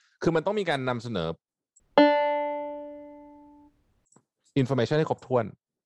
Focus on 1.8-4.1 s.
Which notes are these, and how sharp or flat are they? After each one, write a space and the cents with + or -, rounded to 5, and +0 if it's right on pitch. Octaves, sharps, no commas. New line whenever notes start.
D4 -5